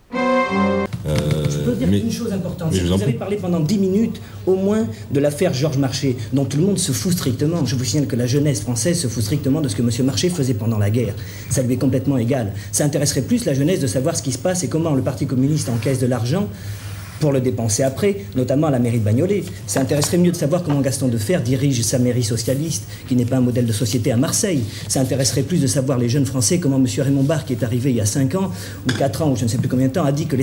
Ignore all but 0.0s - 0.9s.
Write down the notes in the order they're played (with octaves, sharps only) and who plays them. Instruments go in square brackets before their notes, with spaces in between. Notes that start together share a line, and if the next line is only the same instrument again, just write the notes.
[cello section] F#3 C5 [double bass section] B3
[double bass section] F#2 G3